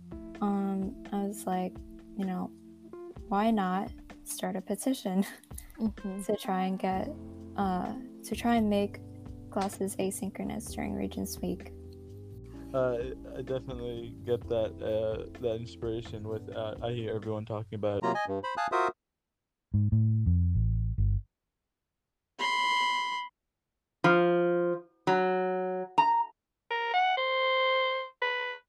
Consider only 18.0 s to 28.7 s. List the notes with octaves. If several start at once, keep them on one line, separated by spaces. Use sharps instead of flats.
C3 F#3 A#3 F4 A#5
D#5 G#5
G2
C5 B5
F5 G#5 A5 D#6 F#6
F4 F#4 A#4 C5 E5 D#6
G#2
A2
F2
A1
G1
B5 C6
F3
F#3
A#5
A#4
F#5
C5
B4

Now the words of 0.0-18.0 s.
um, I was like, you know, why not start a petition Mm-hmm. to try and get, uh, to try and make classes asynchronous during Regents Week? Uh, I definitely get that uh, that inspiration with uh, I hear everyone talking about